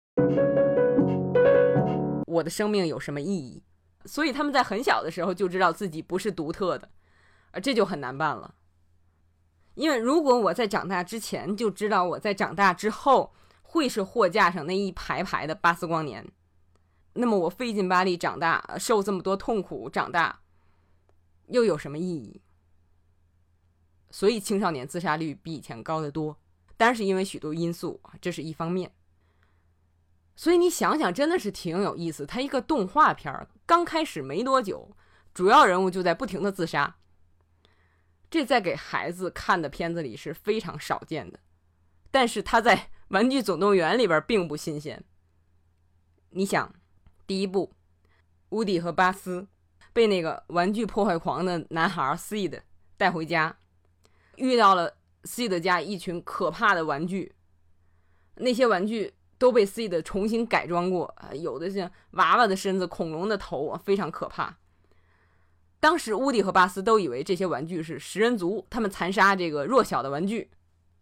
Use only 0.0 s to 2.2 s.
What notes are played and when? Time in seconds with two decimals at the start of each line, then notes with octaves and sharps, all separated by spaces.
0.17 D2 C#3 F#3 B4
0.37 C#5
0.57 C#5
0.77 B4
0.96 F#2 C#3 F#3
1.35 B4
1.45 C#5
1.54 B4
1.75 D2 D3 F#3